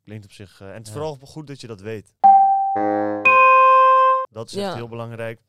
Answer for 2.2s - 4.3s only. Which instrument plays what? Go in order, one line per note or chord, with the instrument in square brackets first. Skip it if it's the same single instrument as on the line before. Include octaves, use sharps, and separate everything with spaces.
[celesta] G5
[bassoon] G#2
[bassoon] C5 [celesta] D#7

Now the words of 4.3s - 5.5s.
Dat is Ja. echt heel belangrijk.